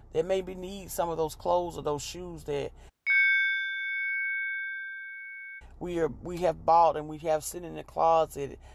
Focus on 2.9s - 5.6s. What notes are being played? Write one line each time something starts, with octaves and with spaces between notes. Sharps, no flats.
G6 C#7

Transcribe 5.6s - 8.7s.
we are we have bought and we have sitting in the closet